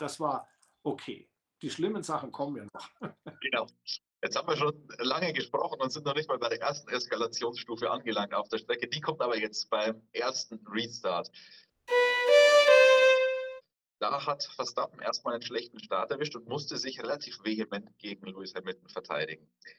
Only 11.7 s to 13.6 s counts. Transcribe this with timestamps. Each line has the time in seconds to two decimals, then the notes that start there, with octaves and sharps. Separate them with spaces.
11.90 B4
12.30 D5
12.70 C5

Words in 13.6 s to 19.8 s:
Da hat Verstappen erstmal einen schlechten Start erwischt und musste sich relativ vehement gegen Lewis Hamilton verteidigen.